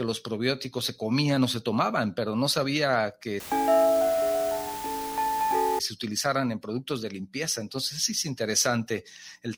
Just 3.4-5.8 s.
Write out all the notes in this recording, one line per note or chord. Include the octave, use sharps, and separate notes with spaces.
C#4 E4 A4 G#5
E5
E5
F#5
D4 G#4 E5
F#5
A5
A5
C#4 E4 A4 A5
A5
A5
C#4 F#4 A4 G#5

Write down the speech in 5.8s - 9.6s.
se utilizaran en productos de limpieza. Entonces sí es interesante. El